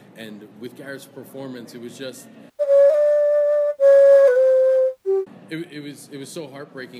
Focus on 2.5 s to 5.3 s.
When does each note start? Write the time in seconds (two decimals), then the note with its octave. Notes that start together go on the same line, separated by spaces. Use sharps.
2.59 D5
2.67 C#5
2.90 D#5
2.94 D5
3.79 C#5
4.28 B4
4.36 C5
5.06 G4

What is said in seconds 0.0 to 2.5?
And with Gareth's performance, it was just,